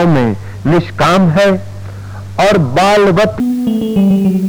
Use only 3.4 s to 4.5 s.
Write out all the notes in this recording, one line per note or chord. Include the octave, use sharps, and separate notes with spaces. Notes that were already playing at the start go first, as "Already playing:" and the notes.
Already playing: B3
A3
A3
G3
G3
F#3